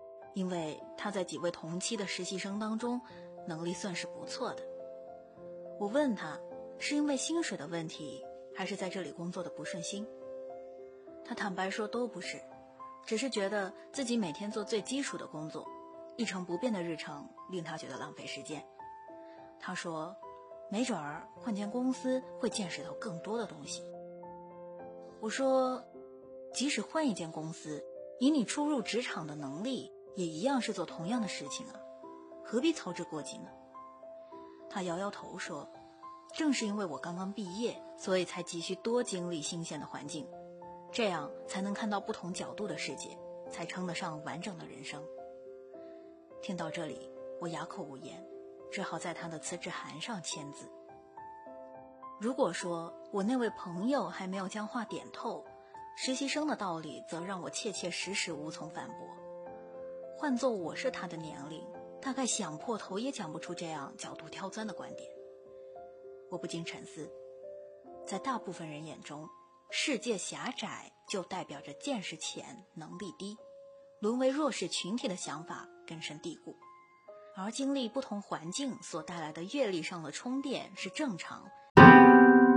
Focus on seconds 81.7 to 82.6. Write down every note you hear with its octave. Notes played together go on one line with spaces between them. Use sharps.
B3 C4 G4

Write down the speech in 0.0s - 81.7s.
因为他在几位同期的实习生当中，能力算是不错的。我问他。是因为薪水的问题，还是在这里工作的不顺心？他坦白说都不是，只是觉得自己每天做最基础的工作，一成不变的日程令他觉得浪费时间。他说，没准儿换间公司会见识到更多的东西。我说，即使换一间公司，以你初入职场的能力，也一样是做同样的事情啊，何必操之过急呢？他摇摇头说。正是因为我刚刚毕业，所以才急需多经历新鲜的环境，这样才能看到不同角度的世界，才称得上完整的人生。听到这里，我哑口无言，只好在他的辞职函上签字。如果说我那位朋友还没有将话点透，实习生的道理则让我切切实实无从反驳。换做我是他的年龄，大概想破头也讲不出这样角度刁钻的观点。我不禁沉思，在大部分人眼中，世界狭窄就代表着见识浅、能力低，沦为弱势群体的想法根深蒂固。而经历不同环境所带来的阅历上的充电是正常